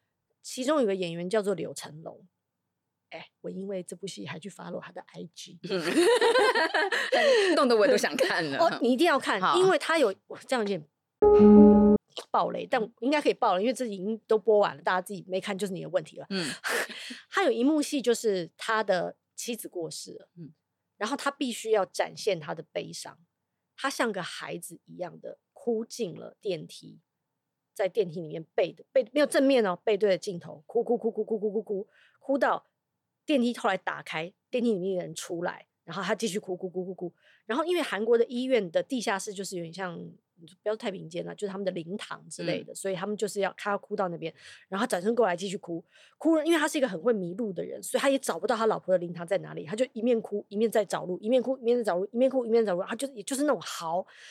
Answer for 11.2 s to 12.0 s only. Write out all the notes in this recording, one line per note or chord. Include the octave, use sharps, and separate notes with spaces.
G#4
G#3
D4
G#4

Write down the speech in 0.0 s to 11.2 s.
其中有个演员叫做柳成龙。哎、欸，我因为这部戏还去 follow 他的 IG，弄得我都想看了。哦，你一定要看，因为他有我这样有点